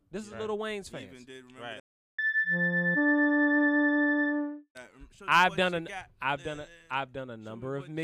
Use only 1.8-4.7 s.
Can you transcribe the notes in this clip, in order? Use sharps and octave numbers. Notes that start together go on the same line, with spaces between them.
A6
F3
D4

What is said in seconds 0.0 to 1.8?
This is Right. Lil Wayne's He fans. even did remember Right.